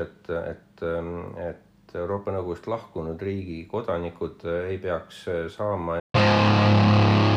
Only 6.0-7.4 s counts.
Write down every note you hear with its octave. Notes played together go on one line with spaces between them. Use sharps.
G#2 F3